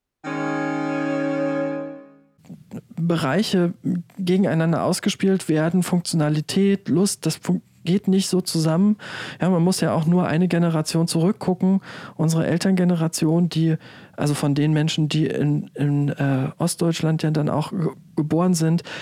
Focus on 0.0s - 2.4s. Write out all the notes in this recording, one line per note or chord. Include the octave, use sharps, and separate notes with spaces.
D#3 G#3 C#4